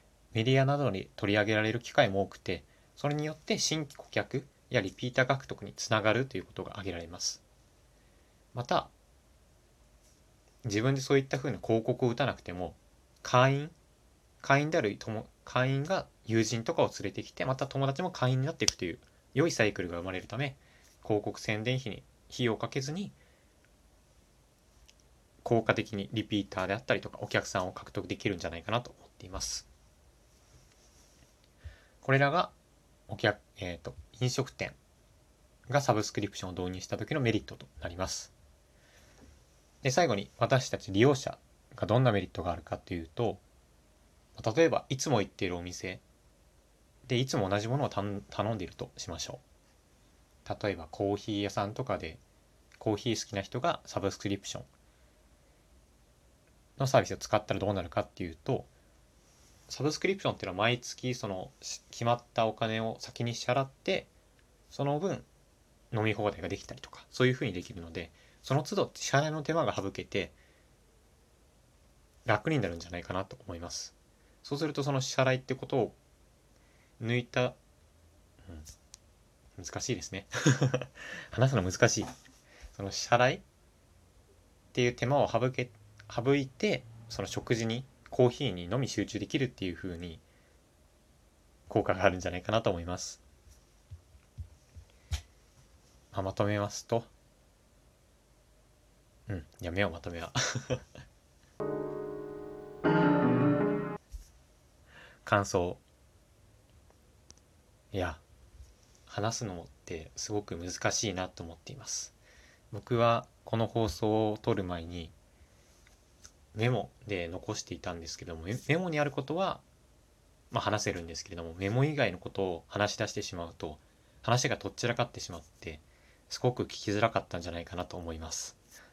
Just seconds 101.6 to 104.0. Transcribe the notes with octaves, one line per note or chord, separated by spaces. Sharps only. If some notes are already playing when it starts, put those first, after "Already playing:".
Already playing: D3 G#3 D#4 F#4
D#3 F3 G#3 D#4
D3
B2
D3
G#3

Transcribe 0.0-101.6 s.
メディアなどに取り上げられる機会も多くてそれによって新規顧客やリピーター獲得につながるということが挙げられます。また自分でそういったふうな広告を打たなくても会員会員である会員が友人とかを連れてきてまた友達も会員になっていくという良いサイクルが生まれるため広告宣伝費に費用をかけずに効果的にリピーターであったりとかお客さんを獲得できるんじゃないかなと思っています。これらがお客、えっ、ー、と、飲食店がサブスクリプションを導入した時のメリットとなります。で、最後に私たち利用者がどんなメリットがあるかっていうと、例えばいつも行っているお店でいつも同じものを頼んでいるとしましょう。例えばコーヒー屋さんとかでコーヒー好きな人がサブスクリプションのサービスを使ったらどうなるかっていうと、サブスクリプションっていうのは毎月その決まったお金を先に支払って、その分飲み放題ができたりとか、そういうふうにできるので、その都度支払いの手間が省けて、楽になるんじゃないかなと思います。そうするとその支払いってことを抜いた、うん、難しいですね。話すの難しい。その支払いっていう手間を省け、省いて、その食事に、コーヒーにのみ集中できるっていう風に効果があるんじゃないかなと思います。まとめますと、うん、やめよう、まとめは。